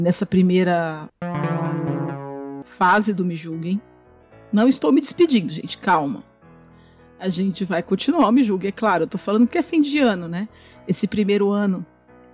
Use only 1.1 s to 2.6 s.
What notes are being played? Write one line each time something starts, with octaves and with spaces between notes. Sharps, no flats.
F3
D3
E3
D3
C#3
C#3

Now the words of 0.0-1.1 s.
nessa primeira